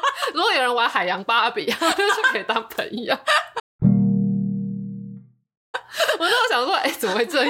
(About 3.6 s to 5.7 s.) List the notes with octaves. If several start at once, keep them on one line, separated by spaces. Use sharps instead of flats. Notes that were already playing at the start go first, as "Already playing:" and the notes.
B2 D#3 G3 A#3